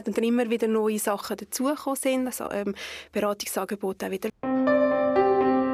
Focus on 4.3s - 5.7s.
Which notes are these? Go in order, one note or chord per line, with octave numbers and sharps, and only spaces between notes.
C4
D5
C4
G4
C4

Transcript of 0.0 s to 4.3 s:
hat und dann immer wieder neue Sachen dazugekommen sind, also ähm, Beratungsangebote auch wieder